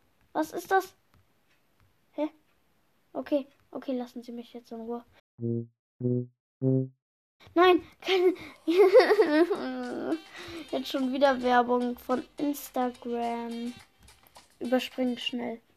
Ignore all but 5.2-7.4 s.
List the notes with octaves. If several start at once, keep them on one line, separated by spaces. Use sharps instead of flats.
A#2
B2
C3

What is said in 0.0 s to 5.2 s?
Was ist das? Hä? Okay, okay, lassen Sie mich jetzt in Ruhe.